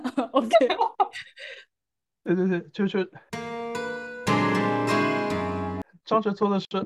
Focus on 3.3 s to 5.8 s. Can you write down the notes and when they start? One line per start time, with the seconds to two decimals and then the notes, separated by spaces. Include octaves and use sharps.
3.33 A#3
3.75 B4
4.27 A#2 D3 F#3 G#3 C4 D4
4.55 G3
4.87 G#3 E4 F#4 C5 D#5 E5
5.30 F#2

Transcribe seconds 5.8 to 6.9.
张哲做的是